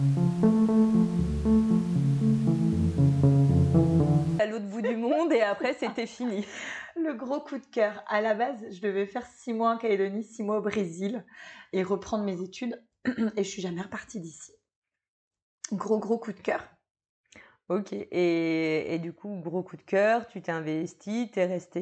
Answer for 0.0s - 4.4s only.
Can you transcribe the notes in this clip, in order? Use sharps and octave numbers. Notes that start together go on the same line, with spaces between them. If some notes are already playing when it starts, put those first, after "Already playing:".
Already playing: C#3
F3
A3
A3
F3
D2
A3
F3
C#3
A3
E3
F2
C#3
C#3
F2
E3
D3